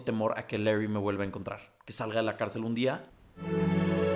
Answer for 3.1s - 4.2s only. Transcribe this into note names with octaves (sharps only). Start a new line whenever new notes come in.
F#2 E3 A4
C#5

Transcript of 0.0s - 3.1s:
temor a que Larry me vuelva a encontrar. Que salga de la cárcel un día